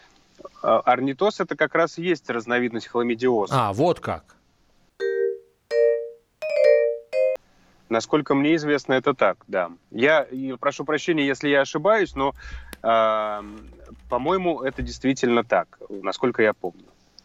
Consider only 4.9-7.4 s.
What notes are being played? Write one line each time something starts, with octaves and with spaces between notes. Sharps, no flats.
G4 A#4
A#4 D5
D#5
D5
C5
A#4 D5
C5 D#5